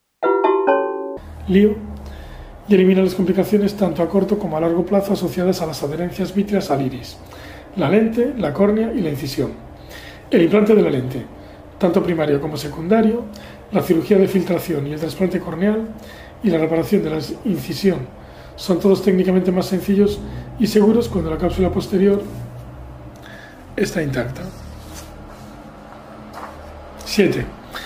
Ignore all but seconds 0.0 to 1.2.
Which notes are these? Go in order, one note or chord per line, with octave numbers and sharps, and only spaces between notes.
E4 F4 G4 B4 E5 F#5
E4 F#4 G4 E5 A5 C#6
C#4 A4 C#5 A5 C6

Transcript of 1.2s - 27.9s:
lío, y elimina las complicaciones tanto a corto como a largo plazo asociadas a las adherencias vítreas al iris, la lente, la córnea y la incisión. El implante de la lente tanto primario como secundario, la cirugía de filtración y el trasplante corneal y la reparación de la incisión son todos técnicamente más sencillos y seguros cuando la cápsula posterior está intacta. 7.